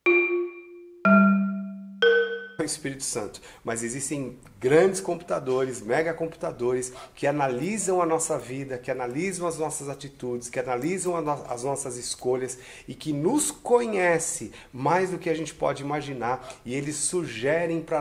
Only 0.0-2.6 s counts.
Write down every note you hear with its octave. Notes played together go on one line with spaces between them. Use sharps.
F4
G3
A#4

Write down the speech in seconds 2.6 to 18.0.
o Espírito Santo, mas existem grandes computadores, mega computadores que analisam a nossa vida, que analisam as nossas atitudes, que analisam as nossas escolhas e que nos conhece mais do que a gente pode imaginar e eles sugerem para